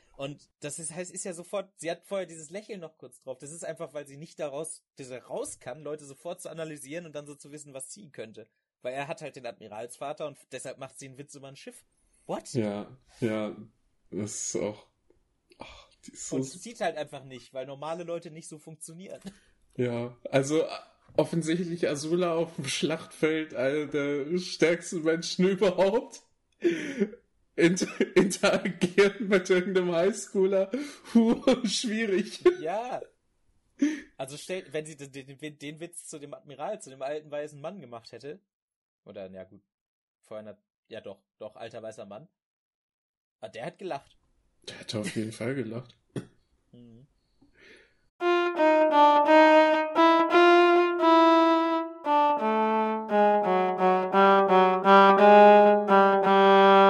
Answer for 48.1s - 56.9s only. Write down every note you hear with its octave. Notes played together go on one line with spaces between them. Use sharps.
F4
D#4
D4
D#4
E4
F4
E4
D4
A3
G#3
F#3
F#3
G3
F#3
G3
G#3
G3
G3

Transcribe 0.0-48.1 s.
Und das ist, heißt, ist ja sofort, sie hat vorher dieses Lächeln noch kurz drauf. Das ist einfach, weil sie nicht daraus, diese raus kann, Leute sofort zu analysieren und dann so zu wissen, was ziehen könnte. Weil er hat halt den Admiralsvater und deshalb macht sie einen Witz über ein Schiff. What? Ja, ja, das ist auch. So Und es zieht halt einfach nicht, weil normale Leute nicht so funktionieren. Ja, also äh, offensichtlich Azula auf dem Schlachtfeld, einer der stärksten Menschen überhaupt. Inter interagieren mit irgendeinem Highschooler. Puh, schwierig. Ja. Also stell, wenn sie den, den, den Witz zu dem Admiral, zu dem alten weißen Mann gemacht hätte, oder, ja gut, hat, ja doch, doch, alter weißer Mann, ah, der hat gelacht. Der hätte auf jeden Fall gelacht. Mhm.